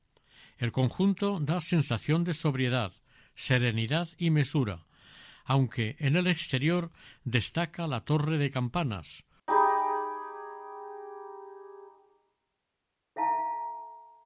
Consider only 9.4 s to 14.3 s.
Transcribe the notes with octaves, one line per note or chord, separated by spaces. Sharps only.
D#4 G4 G#4 B5
A4 E5 F5 A5 A#5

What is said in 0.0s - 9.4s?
El conjunto da sensación de sobriedad, serenidad y mesura, aunque en el exterior destaca la torre de campanas,